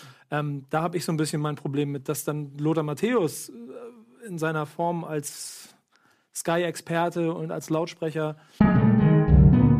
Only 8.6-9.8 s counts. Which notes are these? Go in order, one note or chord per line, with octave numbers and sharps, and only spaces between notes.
G#3
A#2 C#3 G3 A3
D#3 G#3
C2 F#2 D3
D2 A#2 A#3 B3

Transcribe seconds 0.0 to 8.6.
Ähm, da habe ich so ein bisschen mein Problem mit, dass dann Lothar Matthäus äh, in seiner Form als Sky-Experte und als Lautsprecher